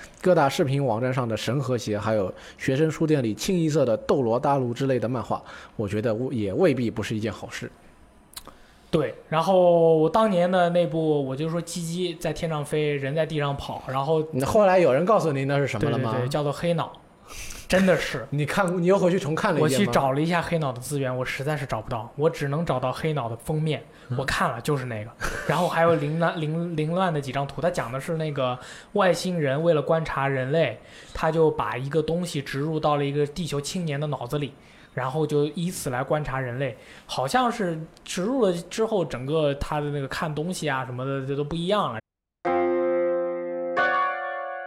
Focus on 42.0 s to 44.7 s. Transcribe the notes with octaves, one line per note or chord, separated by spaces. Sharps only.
F3 C4
C#5 D5 F5 F#5